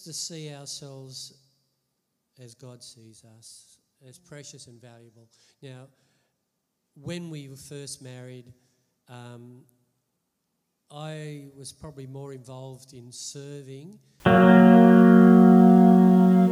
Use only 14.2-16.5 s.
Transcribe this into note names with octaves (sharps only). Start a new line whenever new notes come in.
F#3 A#3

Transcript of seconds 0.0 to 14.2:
to see ourselves as God sees us, as precious and valuable. Now, when we were first married, um, I was probably more involved in serving